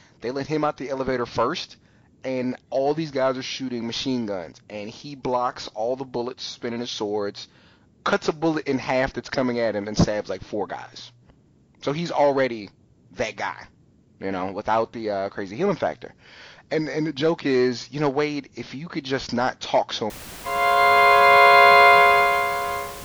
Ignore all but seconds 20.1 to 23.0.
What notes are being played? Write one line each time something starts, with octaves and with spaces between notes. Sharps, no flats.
G#4 B4 C#5 F5 C6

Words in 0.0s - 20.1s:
They let him out the elevator first, and all these guys are shooting machine guns, and he blocks all the bullets, spinning his swords, cuts a bullet in half that's coming at him, and stabs like four guys. So he's already that guy, you know, without the uh, crazy healing factor. And and the joke is, you know, Wade, if you could just not talk so